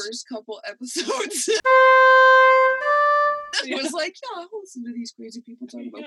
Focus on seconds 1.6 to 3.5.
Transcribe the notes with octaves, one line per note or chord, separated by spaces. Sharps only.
C5
D5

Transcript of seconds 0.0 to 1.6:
first couple episodes.